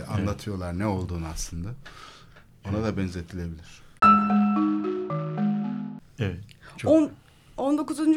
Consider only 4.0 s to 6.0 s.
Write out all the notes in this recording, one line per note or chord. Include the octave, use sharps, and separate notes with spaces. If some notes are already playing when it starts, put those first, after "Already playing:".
G#3 E6
G#3
D#4
F#4
D#3
G#3
B3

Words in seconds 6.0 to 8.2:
Evet. Çok On, 19.